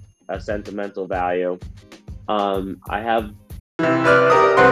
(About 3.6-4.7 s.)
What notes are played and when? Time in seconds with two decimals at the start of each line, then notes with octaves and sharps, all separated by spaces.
3.79 C3 E3
4.04 C3 B4 D5 F6
4.30 G4 A#4 D#6
4.57 C2 C4 B4 F#5 C6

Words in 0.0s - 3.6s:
a sentimental value. Um, I have